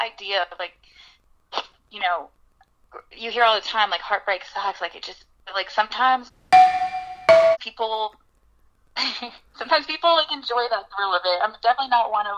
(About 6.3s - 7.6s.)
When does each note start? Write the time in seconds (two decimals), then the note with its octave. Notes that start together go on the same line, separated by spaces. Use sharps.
6.53 F#5
7.29 E5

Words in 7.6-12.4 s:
people sometimes people like enjoy that thrill of it. I'm definitely not one of